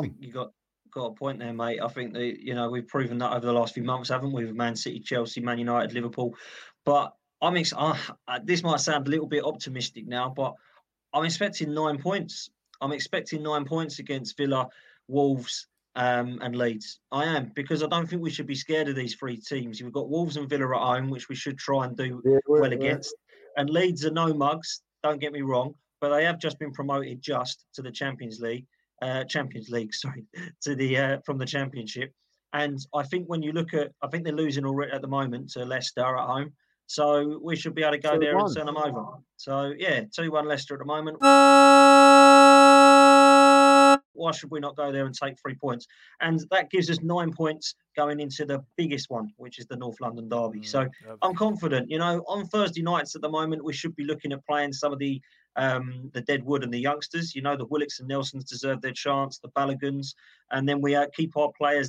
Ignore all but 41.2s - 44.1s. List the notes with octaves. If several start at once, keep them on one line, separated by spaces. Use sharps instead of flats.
C#4 E6